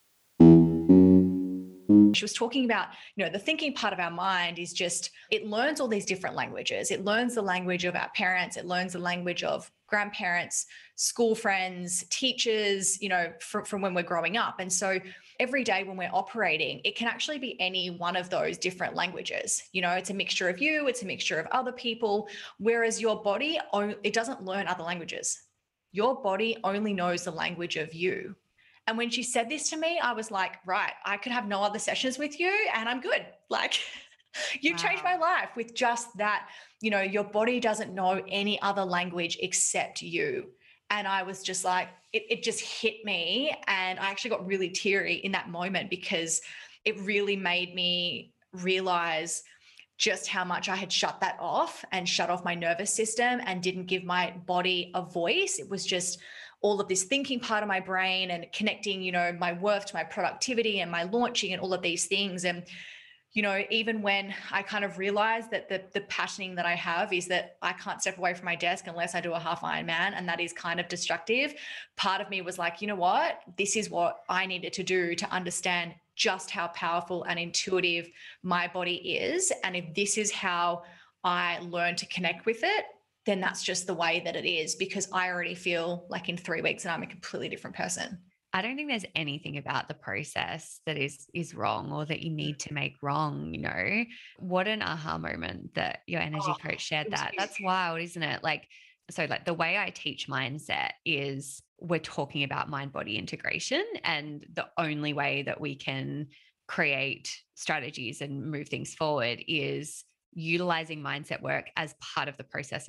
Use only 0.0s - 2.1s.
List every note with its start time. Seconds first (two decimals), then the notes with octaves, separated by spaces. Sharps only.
0.40 E2
0.89 F#2
1.89 G#2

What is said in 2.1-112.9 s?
she was talking about, you know, the thinking part of our mind is just, it learns all these different languages. It learns the language of our parents, it learns the language of grandparents, school friends, teachers, you know, from, from when we're growing up. And so every day when we're operating, it can actually be any one of those different languages. You know, it's a mixture of you, it's a mixture of other people, whereas your body, it doesn't learn other languages. Your body only knows the language of you. And when she said this to me, I was like, right, I could have no other sessions with you and I'm good. Like, you wow. changed my life with just that. You know, your body doesn't know any other language except you. And I was just like, it, it just hit me. And I actually got really teary in that moment because it really made me realize just how much I had shut that off and shut off my nervous system and didn't give my body a voice. It was just all of this thinking part of my brain and connecting, you know, my worth to my productivity and my launching and all of these things. And, you know, even when I kind of realized that the the passioning that I have is that I can't step away from my desk unless I do a half Ironman, and that is kind of destructive. Part of me was like, you know what, this is what I needed to do to understand just how powerful and intuitive my body is, and if this is how I learn to connect with it, then that's just the way that it is because I already feel like in three weeks and I'm a completely different person. I don't think there's anything about the process that is is wrong or that you need to make wrong, you know. What an aha moment that your energy oh, coach shared that. That's wild, isn't it? Like so like the way I teach mindset is we're talking about mind body integration and the only way that we can create strategies and move things forward is utilizing mindset work as part of the process